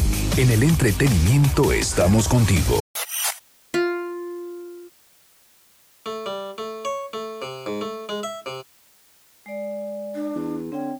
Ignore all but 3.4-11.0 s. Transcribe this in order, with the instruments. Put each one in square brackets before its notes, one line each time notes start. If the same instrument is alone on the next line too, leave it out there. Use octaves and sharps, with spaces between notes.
[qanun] F4
[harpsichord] A3
G3
A3
C#5
A3
C3
G#2
A3
G#3
E5
C3
[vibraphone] G#3 D5
[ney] D4
[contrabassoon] E2
[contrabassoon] D3 [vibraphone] C4 G5 [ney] C#5